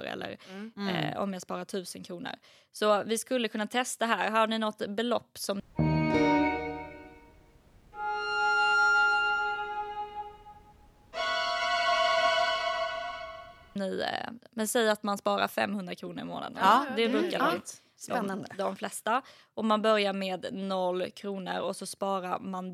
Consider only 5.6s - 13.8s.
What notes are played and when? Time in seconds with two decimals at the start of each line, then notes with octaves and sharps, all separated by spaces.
5.79 D#2 D#4 C#7
6.10 D4 F#4 A#4
7.96 G#4 F6
11.15 E5 F5 B5 C#6 F#6